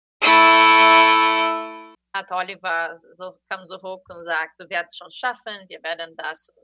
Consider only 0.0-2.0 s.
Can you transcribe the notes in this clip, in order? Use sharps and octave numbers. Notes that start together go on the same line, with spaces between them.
A3 E4